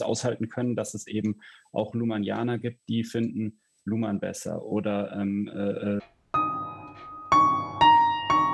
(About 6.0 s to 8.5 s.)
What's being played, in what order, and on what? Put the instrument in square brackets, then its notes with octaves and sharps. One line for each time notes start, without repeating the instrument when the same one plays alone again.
[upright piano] D#6
C#6
A#5
C#6